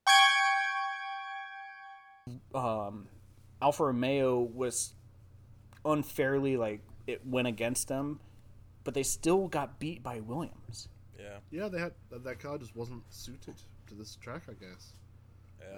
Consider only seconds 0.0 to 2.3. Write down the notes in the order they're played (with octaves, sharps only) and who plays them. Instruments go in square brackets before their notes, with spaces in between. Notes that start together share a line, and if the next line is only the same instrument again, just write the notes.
[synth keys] G5 C#6 G6 G#6 D7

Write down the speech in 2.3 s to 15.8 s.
um, Alfa Romeo was unfairly like it went against them, but they still got beat by Williams. Yeah. Yeah, they had that that car just wasn't suited to this track, I guess. Yeah.